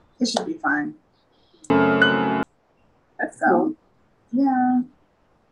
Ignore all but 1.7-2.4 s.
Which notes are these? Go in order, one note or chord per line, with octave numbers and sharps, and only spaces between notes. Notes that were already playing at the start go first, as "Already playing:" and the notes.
Already playing: F#2 C#3 A3 C4 F6
F#6